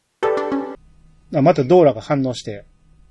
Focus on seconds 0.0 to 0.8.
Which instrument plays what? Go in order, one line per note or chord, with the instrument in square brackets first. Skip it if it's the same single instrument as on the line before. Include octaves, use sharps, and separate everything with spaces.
[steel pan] G4 B4 D5 [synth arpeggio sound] A4
[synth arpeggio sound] D4
C#4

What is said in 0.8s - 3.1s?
あまたドーラが反応して。